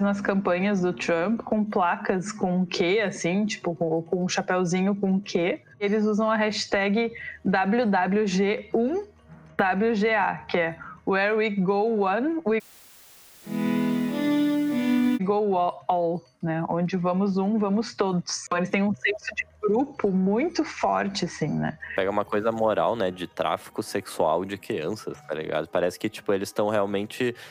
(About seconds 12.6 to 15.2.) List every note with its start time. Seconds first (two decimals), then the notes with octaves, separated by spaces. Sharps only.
13.46 E3 G#3 B3
14.12 D4
14.68 B3 D4